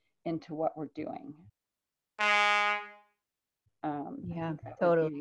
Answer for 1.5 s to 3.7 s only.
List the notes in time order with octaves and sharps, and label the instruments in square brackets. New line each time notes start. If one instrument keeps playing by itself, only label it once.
[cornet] G#3